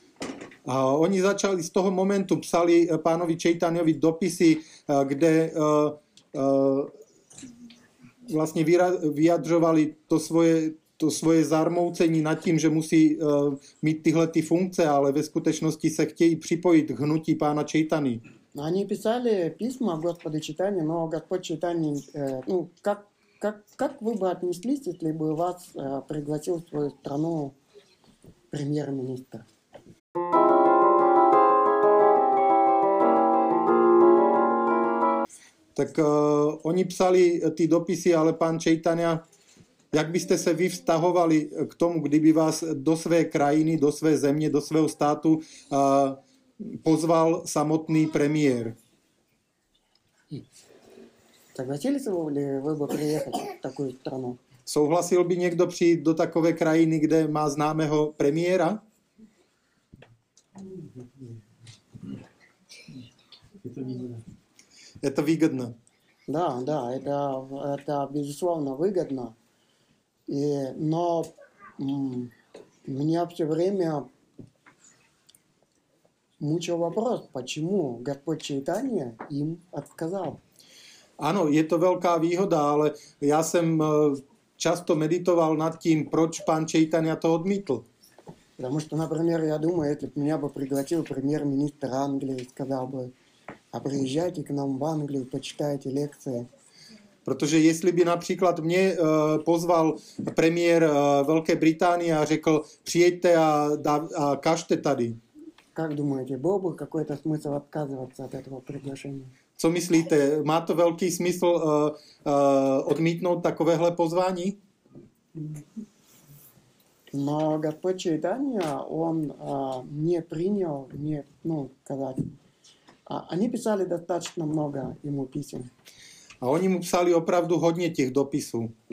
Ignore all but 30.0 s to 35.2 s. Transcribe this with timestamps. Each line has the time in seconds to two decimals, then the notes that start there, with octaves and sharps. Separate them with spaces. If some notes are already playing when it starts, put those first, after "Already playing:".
30.15 F3
30.32 G#3 C4 E4
30.49 C#4
30.65 F4 C5
30.82 G3
30.99 C#4 G4
31.16 E4
31.32 G#4 C5 F5
31.49 C#4
31.66 E4 G#4 C#5
31.83 G#3
31.99 E4 G4 C#5
32.16 C4
32.32 G4 C#5
32.49 E4
32.66 G4 C5
32.82 G3
33.00 A#3 C#4 E4
33.16 C#4
33.33 G4 C5
33.50 F3
33.67 A#3 F4 G#4
33.83 A#3
34.00 C#4 E4
34.17 G3
34.34 C#4 F4
34.50 A#3
34.67 E4 A#4
34.84 A#3
35.01 C#4 E4 A#4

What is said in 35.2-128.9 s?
Tak uh, oni psali ty dopisy, ale pán Čejtania, jak byste se vy vztahovali k tomu, kdyby vás do své krajiny, do své země, do svého státu uh, pozval samotný premiér? Согласились бы ли вы бы приехать в такую страну? Souhlasil by někdo přijít do takové krajiny, kde má známého premiéra? Je to Výgodné. Да, да, это, это безусловно выгодно. И, но меня все время мучил вопрос, почему Господь Чайтания им отказал. Ano, je to velká výhoda, ale já jsem eh, často meditoval nad tím, proč pán Čejtania to odmítl. Потому что, например, я думаю, если бы меня бы пригласил премьер-министр Англии, сказал бы, а приезжайте к нам в Англию, почитайте лекции. Protože jestli by například mě eh, pozval premiér eh, Velké Británie a řekl, přijeďte a, dá- a kažte tady. Как думаете, был бы какой-то смысл отказываться от этого приглашения? Co myslíte, má to velký smysl uh, uh, odmítnout takovéhle pozvání? Но Господь Чайтания, он а, не принял, не, ну, сказать. А, они писали достаточно много ему писем. A oni mu psali opravdu hodně těch dopisů.